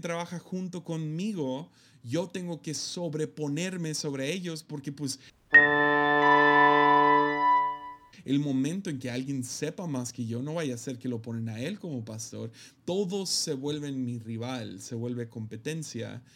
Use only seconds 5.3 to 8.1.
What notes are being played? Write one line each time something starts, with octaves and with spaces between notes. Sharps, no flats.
D3 A6 A#6
B5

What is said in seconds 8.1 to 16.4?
el momento en que alguien sepa más que yo, no vaya a ser que lo ponen a él como pastor, todos se vuelven mi rival, se vuelve competencia